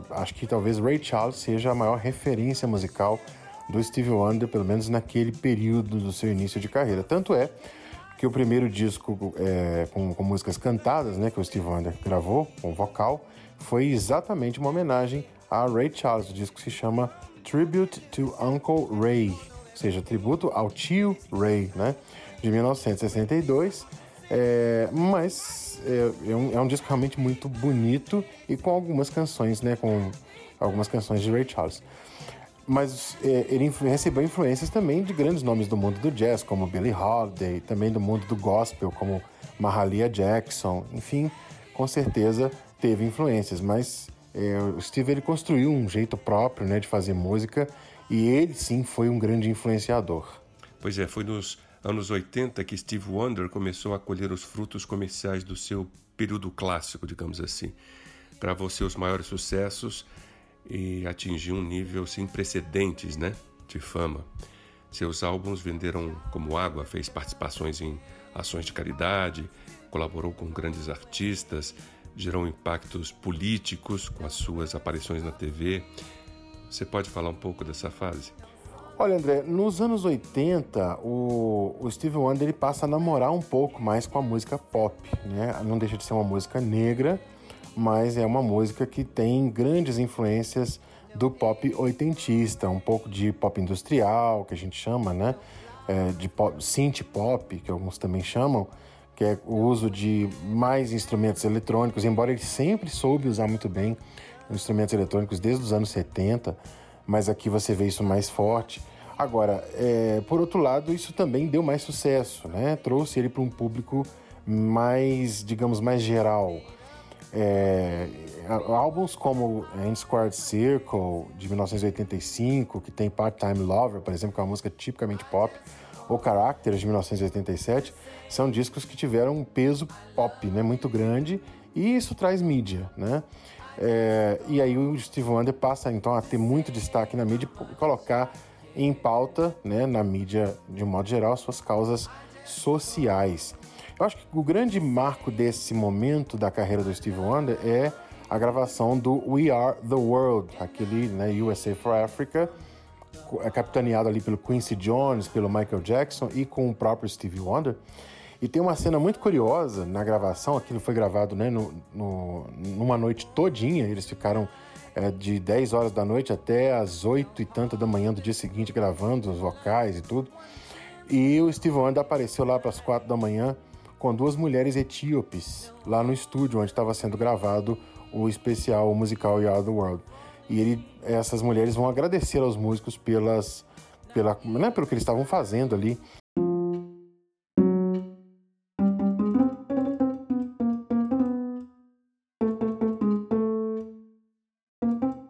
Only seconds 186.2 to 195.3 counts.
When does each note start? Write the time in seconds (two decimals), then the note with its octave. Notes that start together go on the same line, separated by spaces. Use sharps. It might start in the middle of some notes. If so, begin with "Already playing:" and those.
186.37 F3
187.57 F#3
188.79 G3
188.99 G3
189.19 G#3
189.34 B3
189.39 C4
189.70 C#4
189.77 C4
189.85 C#4
190.00 C4
190.30 B3
190.60 A#3
190.90 A#3
191.11 C4
191.19 B3
192.41 A3
192.61 A3
192.81 A3
193.01 G#3
193.31 A3
194.82 A#3
195.02 C4